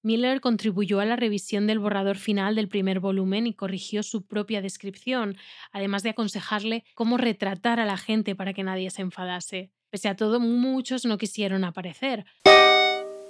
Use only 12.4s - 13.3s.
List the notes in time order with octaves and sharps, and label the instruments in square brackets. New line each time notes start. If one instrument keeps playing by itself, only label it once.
[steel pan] G4 D#5 [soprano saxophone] F#5